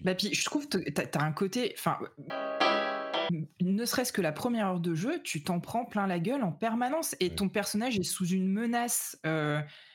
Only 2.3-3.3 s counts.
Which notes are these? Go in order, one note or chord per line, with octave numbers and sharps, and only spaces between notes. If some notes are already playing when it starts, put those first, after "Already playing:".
Already playing: E3 G#3 C#4 G4
E3 G#3 C#4 E4 G4
E3 G3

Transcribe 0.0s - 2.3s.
Bah, puis, je trouve que tu as, un côté. Enfin,